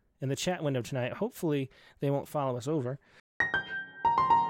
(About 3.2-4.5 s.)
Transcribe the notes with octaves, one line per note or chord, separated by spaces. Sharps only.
A#6
G6
A#5
C6
A#5